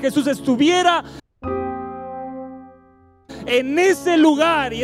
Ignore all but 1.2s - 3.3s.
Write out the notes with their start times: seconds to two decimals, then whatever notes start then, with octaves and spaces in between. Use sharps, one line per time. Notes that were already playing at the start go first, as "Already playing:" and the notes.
1.43 F2 A#3 C4 G4 D#6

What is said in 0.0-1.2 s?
de Jesús estuviera